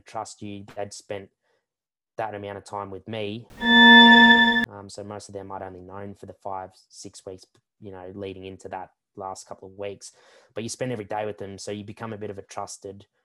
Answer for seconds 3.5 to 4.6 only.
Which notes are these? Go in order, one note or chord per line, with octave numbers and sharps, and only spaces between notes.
A#3 A#5 A6